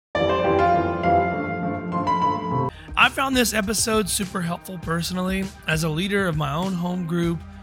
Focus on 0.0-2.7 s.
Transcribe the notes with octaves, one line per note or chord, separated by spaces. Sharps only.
F2 E3 G3 D5
C5
F2 E3 G3 G4
F4
F2 E3 G3
F2 E3 G3 F5
G2 F3 A3
G2 F3 A3
G2 F3 A3 C6
B5
G2 F3 A3 B5
C3 F3 A3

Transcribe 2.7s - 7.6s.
I found this episode super helpful personally as a leader of my own home group